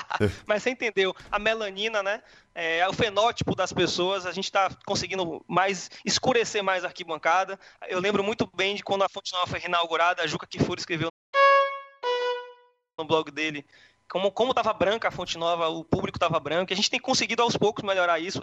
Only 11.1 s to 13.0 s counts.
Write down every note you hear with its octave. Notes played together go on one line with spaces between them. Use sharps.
C#5
B4